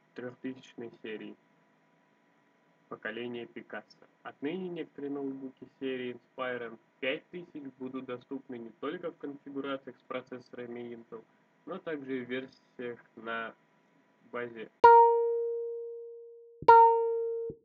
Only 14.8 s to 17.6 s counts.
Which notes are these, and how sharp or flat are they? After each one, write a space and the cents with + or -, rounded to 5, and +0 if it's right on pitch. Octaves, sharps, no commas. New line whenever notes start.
A#4 +0
A#4 -25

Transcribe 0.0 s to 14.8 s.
3000 серии поколения Picasso. Отныне некоторые ноутбуки серии Inspiron 5000 будут доступны не только в конфигурациях с процессорами Intel, но также и в версиях на базе